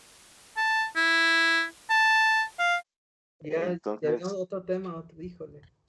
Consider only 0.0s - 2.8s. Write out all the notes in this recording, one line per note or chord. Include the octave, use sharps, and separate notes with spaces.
A5
E4
A5
F5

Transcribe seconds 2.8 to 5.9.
Ya, entonces, otro tema, otro, híjole.